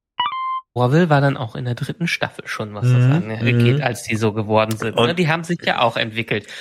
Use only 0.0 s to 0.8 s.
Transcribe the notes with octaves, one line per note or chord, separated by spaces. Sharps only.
B5
D6
C6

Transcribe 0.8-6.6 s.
Orville war dann auch in der dritten Staffel schon, was das Mhm. angeht, als die so geworden sind. Ne? Und- Die haben sich ja auch entwickelt.